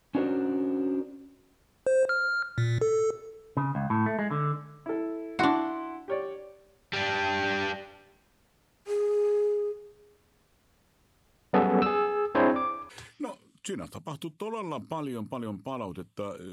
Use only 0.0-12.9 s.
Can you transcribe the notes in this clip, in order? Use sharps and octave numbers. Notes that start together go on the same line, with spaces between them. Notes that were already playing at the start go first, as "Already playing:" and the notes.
C#4 D4 F#4 A#4 C5
C5
F6
A#2
A4
C#3
C#2
A2
A3
G#3
D3
E4 A4
D4 E4 F#4 F#5 C6
G4 C#5 D5
G3 D4
G#4
F#3 G3 B3 C#4 G#4 A4
G#4 E6
C4 D4 E4 G#4 C5 C#5
D6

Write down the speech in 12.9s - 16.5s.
No siinä tapahtui todella paljon, paljon palautetta